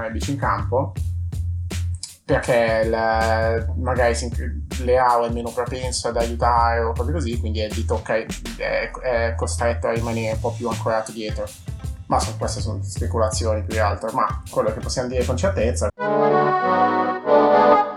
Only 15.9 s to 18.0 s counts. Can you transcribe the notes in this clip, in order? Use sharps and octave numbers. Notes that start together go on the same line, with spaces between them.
D2 D3 G#3 B4
G#4
F#4
G#2 F#3 B3
D2 D3 G#3 B3 D4
G#4
G#4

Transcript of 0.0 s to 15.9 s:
Rebic in campo. Perché il, magari Leao è meno propenso ad aiutare o cose così, quindi è, tocca, è, è costretto a rimanere un po' più ancorato dietro ma sono, queste sono speculazioni più che altro, ma quello che possiamo dire con certezza